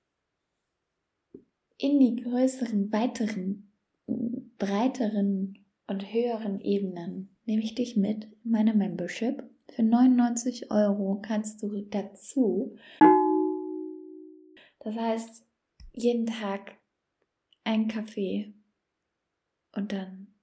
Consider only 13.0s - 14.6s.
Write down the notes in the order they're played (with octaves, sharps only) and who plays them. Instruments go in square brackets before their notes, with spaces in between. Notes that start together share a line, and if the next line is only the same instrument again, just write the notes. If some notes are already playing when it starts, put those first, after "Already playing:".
[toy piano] D#4 F#4